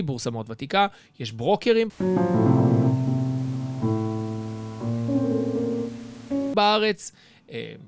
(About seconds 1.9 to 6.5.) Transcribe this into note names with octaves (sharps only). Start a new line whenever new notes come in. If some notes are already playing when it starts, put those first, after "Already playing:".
F#3
F3
A2
C3
A#2
C3
C3
A2
A#2
C#4
C4
A#3
A3
A#3
C#4